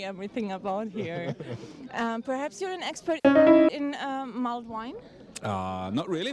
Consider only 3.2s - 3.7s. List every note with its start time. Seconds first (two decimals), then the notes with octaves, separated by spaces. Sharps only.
3.25 C#4
3.35 D#4
3.47 E4